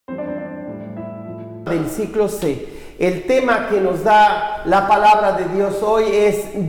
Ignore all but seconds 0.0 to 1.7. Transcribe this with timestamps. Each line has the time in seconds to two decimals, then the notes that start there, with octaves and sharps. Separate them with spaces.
0.08 F2 E3 G3 C4 C5
0.18 D4 D5
0.28 C4 C5
0.38 D4 D5
0.67 A2 G3
0.97 E4 E5
1.26 A2 F3